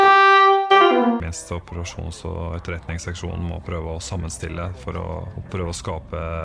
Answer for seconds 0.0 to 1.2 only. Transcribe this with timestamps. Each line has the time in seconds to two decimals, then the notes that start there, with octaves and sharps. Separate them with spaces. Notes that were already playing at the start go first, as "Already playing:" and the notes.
Already playing: G4
0.71 G4
0.81 F4
0.92 B3
1.02 A#3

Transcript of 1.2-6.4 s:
minst operasjons- og etterretningsseksjonen må prøve å sammenstille for å prøve å skape